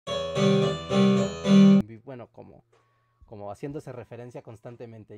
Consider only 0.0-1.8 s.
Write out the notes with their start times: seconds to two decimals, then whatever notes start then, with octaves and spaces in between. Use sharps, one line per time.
0.07 E2 C#5
0.35 C3 D#3 G3 B3 C#5
0.62 E2 D5
0.90 C3 D#3 G3 B3
1.16 E2 D#5
1.44 C3 D#3 G3 B3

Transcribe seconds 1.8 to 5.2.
bueno, como, como haciéndose referencia constantemente.